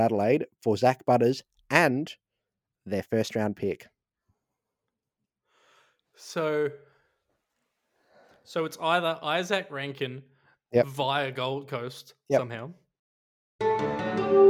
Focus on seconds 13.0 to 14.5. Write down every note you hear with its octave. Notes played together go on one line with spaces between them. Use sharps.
A3
D2
F#3
G4